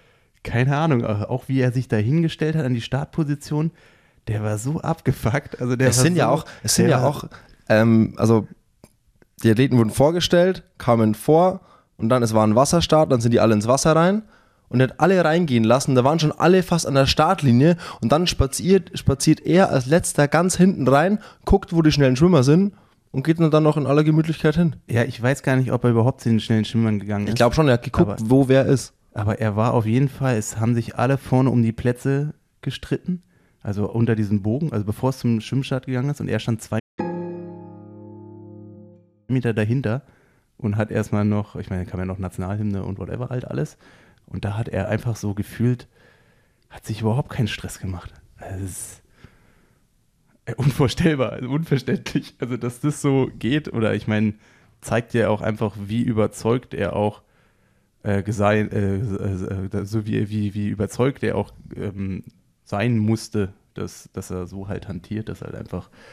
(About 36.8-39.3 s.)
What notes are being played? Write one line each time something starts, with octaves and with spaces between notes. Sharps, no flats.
G#2 F3 G#3 G#5